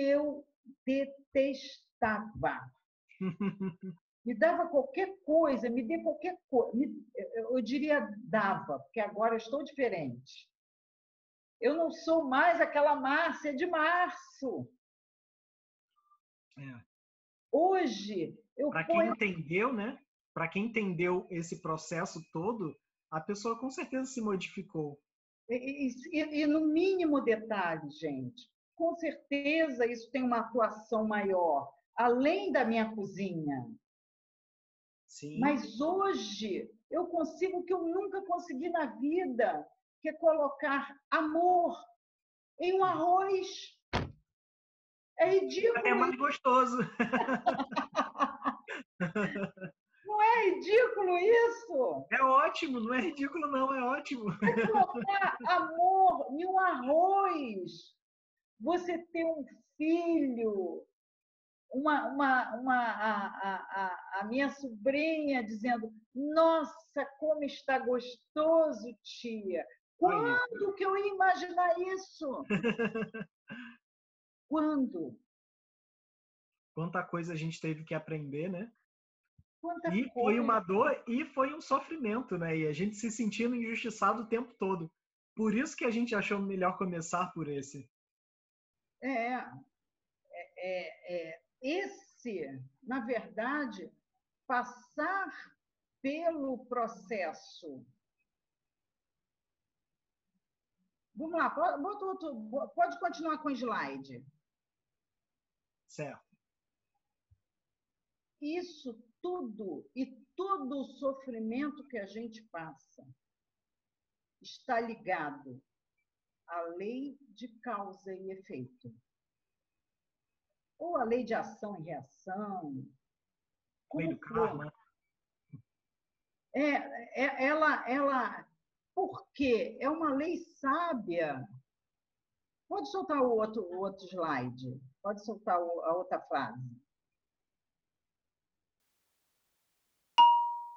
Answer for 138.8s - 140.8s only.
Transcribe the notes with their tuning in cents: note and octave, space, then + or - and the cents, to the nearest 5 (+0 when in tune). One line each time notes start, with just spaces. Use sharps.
A#5 +35